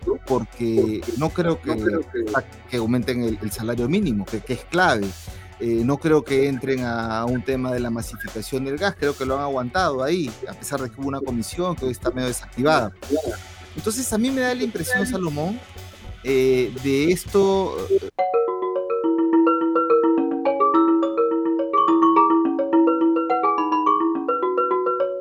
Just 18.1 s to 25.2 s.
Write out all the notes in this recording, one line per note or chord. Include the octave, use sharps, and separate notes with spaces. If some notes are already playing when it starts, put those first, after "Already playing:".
C#5 F#5
A#4
F#4
F#4
C#5
A#4
E4
E4
E4
B4
E4
B4
A#4
E4
C#4
C#4
C#5 G#5
G#4
E4 E6
E4
C#5 D#6
A#4
E4
E4
C#5
G#4 C#6
E4 D#6
E4 C#6
G#4 A#5
E4
C#4
C#5
E4
B4
E4
B4
B4 F#5
G#4 G#5
D#4 B5
D#4 B5
G#4 C#6
E4
C#4
B4
F#4
B4
F#4
B4
C#5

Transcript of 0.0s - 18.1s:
porque no creo que, que aumenten el, salario mínimo, que, que es clave. Eh, no creo que entren a un tema de la masificación del gas, creo que lo han aguantado ahí, a pesar de que hubo una comisión que hoy está medio desactivada. Entonces a mí me da la impresión, Salomón, eh, de esto,